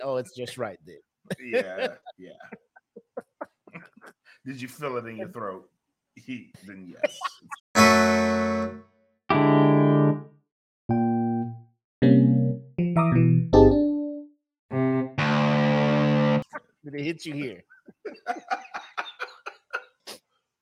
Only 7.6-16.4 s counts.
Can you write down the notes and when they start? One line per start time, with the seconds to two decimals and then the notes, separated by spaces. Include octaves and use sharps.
7.75 F#2 A3 F#4 A4 B4
9.30 D3 G#3 E4 G4
10.89 A#2 G5
12.02 C3 G3 A#3 C#4
12.78 F3
12.96 E3 E5 A#5 D6 D#6
13.12 B2 E3
13.53 G1 C4 D#4 G4 G#4 A5
13.71 D4
14.71 C3
15.18 D2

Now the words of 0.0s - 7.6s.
Oh, it's just right there. yeah, yeah. Did you feel it in your throat? He, then yes.